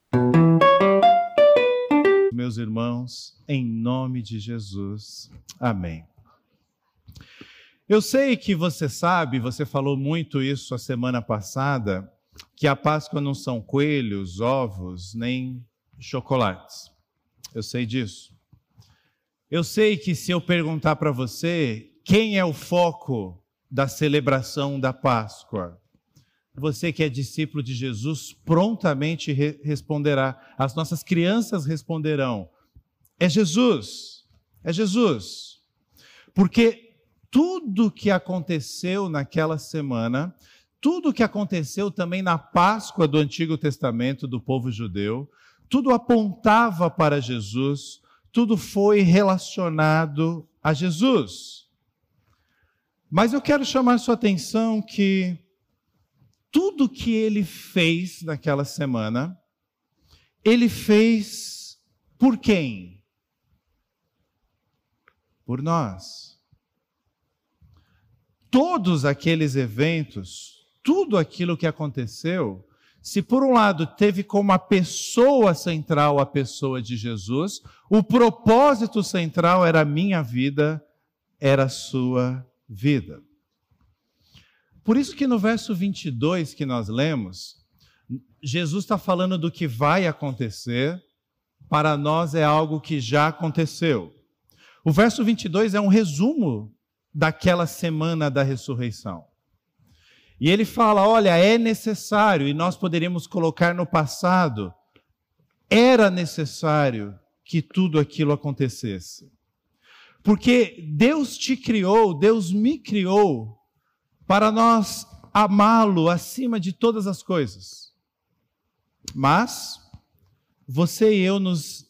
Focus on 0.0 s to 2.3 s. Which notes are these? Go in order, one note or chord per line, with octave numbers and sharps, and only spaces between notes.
B2
E3
C#5
G3
F5
D5
B4
D4
G4